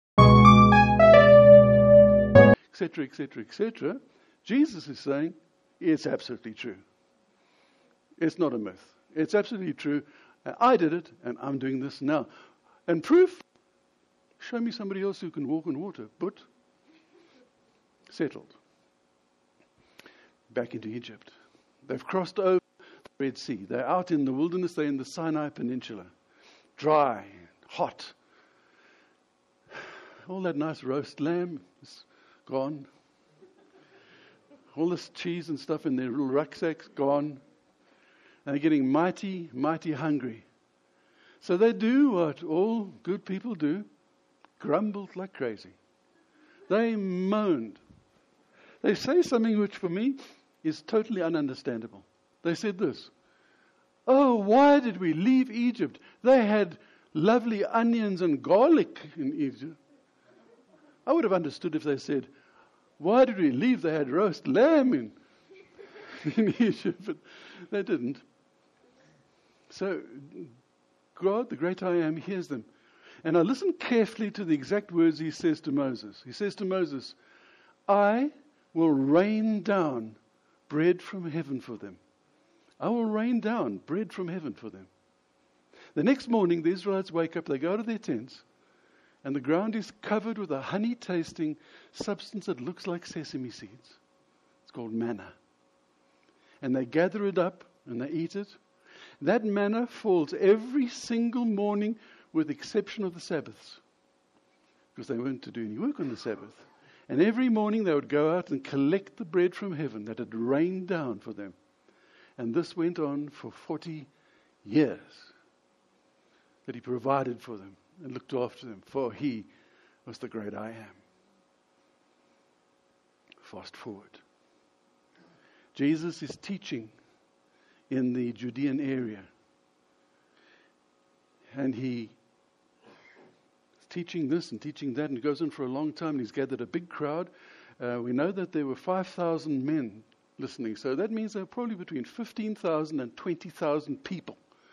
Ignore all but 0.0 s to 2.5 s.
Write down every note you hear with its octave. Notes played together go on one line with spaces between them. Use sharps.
C#2 B2 G#3 C#6
D6
G#5
E5
D5
A2 G#3 B3 C#5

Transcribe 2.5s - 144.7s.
etc., etc., etc. Jesus is saying, it's absolutely true. It's not a myth. It's absolutely true. Uh, I did it, and I'm doing this now. And proof? Show me somebody else who can walk on water. But settled. Back into Egypt. They've crossed over Red Sea. They're out in the wilderness, they're in the Sinai Peninsula. Dry, hot. All that nice roast lamb is gone. All this cheese and stuff in their little rucksacks, gone. And they're getting mighty, mighty hungry. So they do what all good people do grumbled like crazy. They moaned. They say something which for me is totally ununderstandable. They said this Oh, why did we leave Egypt? They had lovely onions and garlic in Egypt. I would have understood if they said, Why did we leave? They had roast lamb in, in Egypt, but they didn't. So, God, the great I am, hears them. And I listen carefully to the exact words he says to Moses. He says to Moses, I will rain down bread from heaven for them. I will rain down bread from heaven for them. The next morning, the Israelites wake up, they go to their tents, and the ground is covered with a honey tasting substance that looks like sesame seeds. It's called manna. And they gather it up and they eat it. That manna falls every single morning with the exception of the Sabbaths. Because they weren't to do any work on the Sabbath. And every morning they would go out and collect the bread from heaven that had rained down for them. And this went on for 40 years. That he provided for them and looked after them, for he was the great I am. Fast forward. Jesus is teaching in the Judean area. And he is teaching this and teaching that, and it goes on for a long time, and he's gathered a big crowd. Uh, we know that there were 5,000 men listening, so that means there are probably between 15,000 and 20,000 people